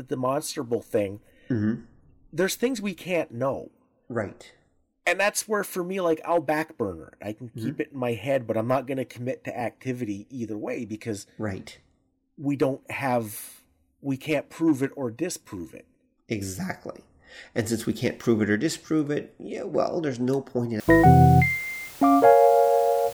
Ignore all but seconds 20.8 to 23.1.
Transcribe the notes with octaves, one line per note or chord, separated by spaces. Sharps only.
G#1 E4 B4 A#6
F2 C3 E3 F#5
C7
C#4 F5 D6
A#4 C#5 F5 G#5